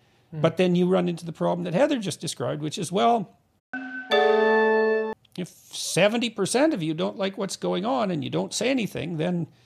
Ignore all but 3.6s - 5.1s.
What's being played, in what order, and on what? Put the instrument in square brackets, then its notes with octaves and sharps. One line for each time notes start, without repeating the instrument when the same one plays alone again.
[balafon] C4
[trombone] A3 [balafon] G#4 D5 F#5 [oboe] A5